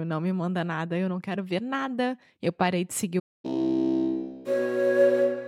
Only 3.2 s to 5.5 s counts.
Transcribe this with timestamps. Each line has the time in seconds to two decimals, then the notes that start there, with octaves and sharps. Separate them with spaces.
3.44 C2
4.46 B2 C#5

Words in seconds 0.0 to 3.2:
não me manda nada, eu não quero ver nada. Eu parei de seguir